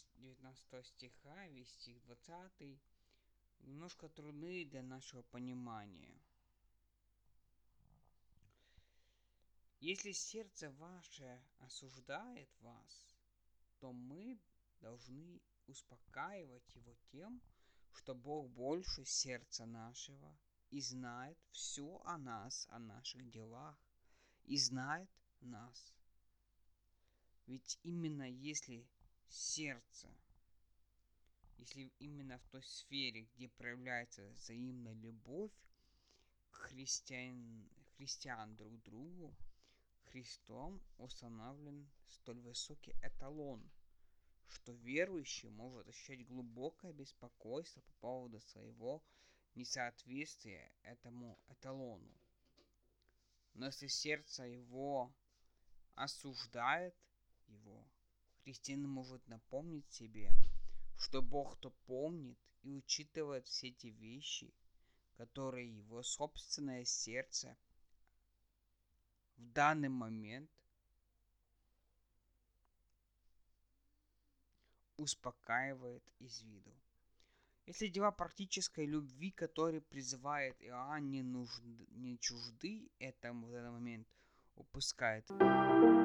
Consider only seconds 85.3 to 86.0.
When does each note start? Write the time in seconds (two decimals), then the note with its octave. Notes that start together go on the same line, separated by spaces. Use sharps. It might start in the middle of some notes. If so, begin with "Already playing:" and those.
Already playing: G3
85.40 C2 E4 G4
85.69 E4
85.82 A#3